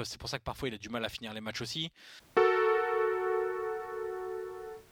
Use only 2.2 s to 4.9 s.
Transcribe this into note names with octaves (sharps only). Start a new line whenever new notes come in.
F#4 A4 A#4